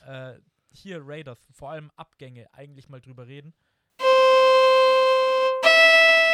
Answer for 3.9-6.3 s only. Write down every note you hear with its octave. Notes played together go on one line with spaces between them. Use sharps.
C5
E5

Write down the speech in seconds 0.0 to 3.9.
äh, hier Raiders, vor allem Abgänge, eigentlich mal drüber reden.